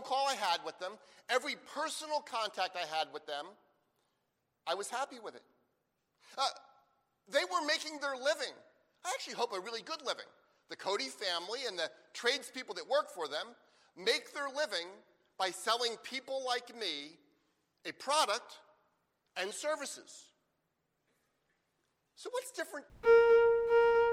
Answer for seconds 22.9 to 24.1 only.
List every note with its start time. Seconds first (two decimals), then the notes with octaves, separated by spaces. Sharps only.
23.05 A#4
23.69 A#4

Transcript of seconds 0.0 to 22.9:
call I had with them, every personal contact I had with them, I was happy with it. Uh, they were making their living. I actually hope a really good living. The Cody family and the tradespeople that work for them make their living by selling people like me a product and services. So, what's different